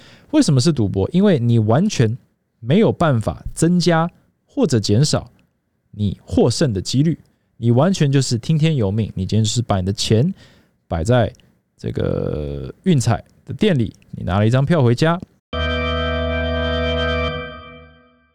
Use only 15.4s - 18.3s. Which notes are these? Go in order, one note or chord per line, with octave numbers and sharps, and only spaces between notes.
D#2 B3 D#5 E5 D6 G6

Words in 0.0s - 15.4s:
为什么是赌博？因为你完全没有办法增加或者减少你获胜的几率。你完全就是听天由命，你今天是把你的钱摆在这个运彩的店里，你拿了一张票回家，